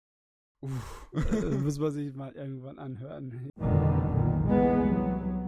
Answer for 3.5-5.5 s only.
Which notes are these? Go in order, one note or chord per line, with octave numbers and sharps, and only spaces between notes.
F1 C2 B2 D3 D#3
B1 A#2 D#3
E2 G#3 B3
C2 F#3